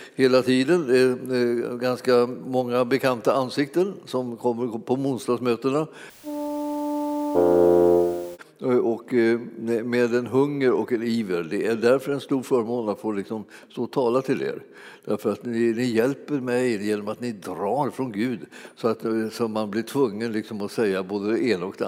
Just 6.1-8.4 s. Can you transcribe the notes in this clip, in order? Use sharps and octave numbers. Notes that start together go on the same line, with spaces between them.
D4
F2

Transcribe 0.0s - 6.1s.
hela tiden. Det är eh, ganska många bekanta ansikten som kommer på onsdagsmötena.